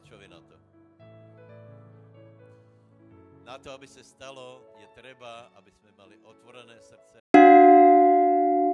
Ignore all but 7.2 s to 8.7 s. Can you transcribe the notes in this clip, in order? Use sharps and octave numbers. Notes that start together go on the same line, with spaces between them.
D4 F#4 F5 F#5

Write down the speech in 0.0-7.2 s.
Čo vy na to? Na to, aby se stalo, je treba, aby sme mali otvorené srdce,